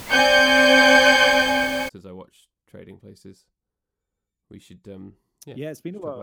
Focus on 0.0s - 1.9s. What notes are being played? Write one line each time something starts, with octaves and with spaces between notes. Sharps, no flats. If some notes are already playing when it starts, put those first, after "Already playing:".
C4 D5 G#5 G6 C#7